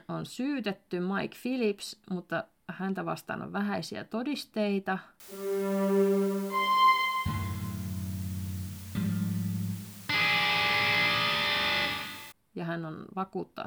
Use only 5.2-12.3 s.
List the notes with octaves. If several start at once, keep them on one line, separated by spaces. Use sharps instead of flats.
G3
C6
F#2 A2 D3 D#3
G#2 F3 G3
D4 G#4